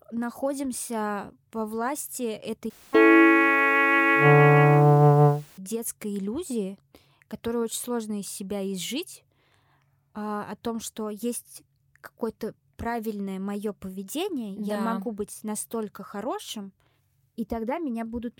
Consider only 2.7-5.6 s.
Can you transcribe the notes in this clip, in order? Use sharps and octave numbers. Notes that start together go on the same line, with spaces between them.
C#4 E4 A4
D3